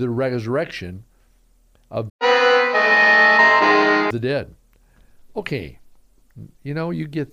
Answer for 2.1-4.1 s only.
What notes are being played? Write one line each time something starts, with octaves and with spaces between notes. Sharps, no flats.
B3 C4 B4
A3 D#5 G#5
E5 A#5 C6
D#3 F3 G#3